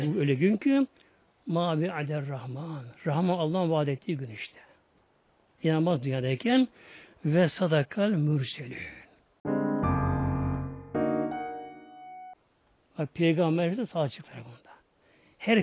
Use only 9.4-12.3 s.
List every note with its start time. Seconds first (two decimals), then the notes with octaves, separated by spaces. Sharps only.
9.45 D3 G3 G#3 C4
9.83 F#1 F2 D6
10.94 D3 A#3 D#4 F#4
11.31 F#5